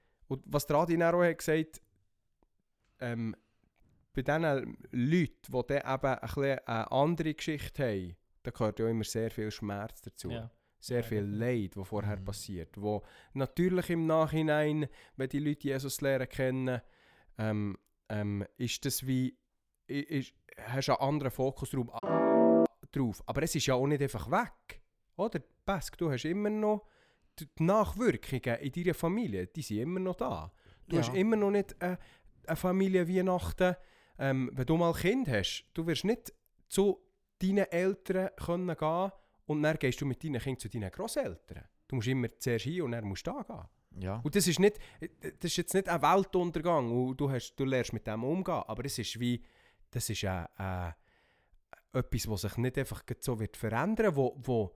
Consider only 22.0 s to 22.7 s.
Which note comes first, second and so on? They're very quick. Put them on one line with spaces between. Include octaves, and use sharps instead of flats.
G3 E3 C#4 A#3